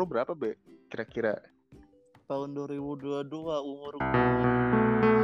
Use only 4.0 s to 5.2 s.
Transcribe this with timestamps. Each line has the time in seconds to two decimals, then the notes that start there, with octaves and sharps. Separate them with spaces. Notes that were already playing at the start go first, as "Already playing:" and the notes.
Already playing: C2
4.14 B2
4.44 B2
4.73 A3
5.03 A3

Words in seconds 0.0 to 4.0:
berapa, Be? Kira-kira? Tahun 2022 umur